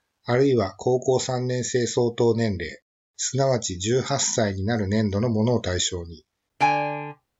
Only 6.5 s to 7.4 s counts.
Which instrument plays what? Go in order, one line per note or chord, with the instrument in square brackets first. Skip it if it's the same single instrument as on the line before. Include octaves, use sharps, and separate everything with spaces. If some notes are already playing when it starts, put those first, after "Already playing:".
[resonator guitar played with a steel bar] D3 G5 G#5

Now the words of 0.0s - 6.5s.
あるいは高校3年生相当年齢、すなわち18歳になる年度のものを対象に、